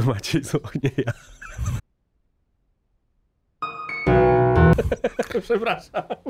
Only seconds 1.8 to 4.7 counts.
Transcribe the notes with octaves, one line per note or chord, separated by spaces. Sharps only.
D#6
C#7
B1
E2